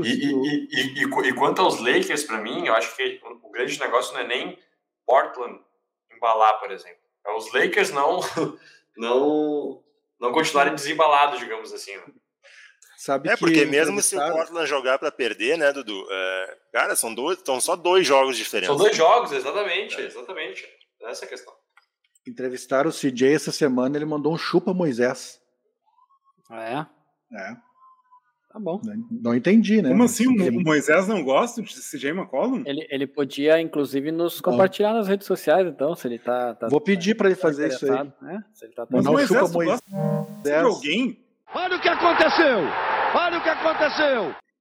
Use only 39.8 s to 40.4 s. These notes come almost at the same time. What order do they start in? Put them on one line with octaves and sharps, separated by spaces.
G3 D#3 G#3